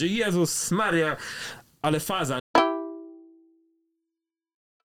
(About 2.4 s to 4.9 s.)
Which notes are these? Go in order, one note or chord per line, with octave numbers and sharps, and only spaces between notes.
E4 G4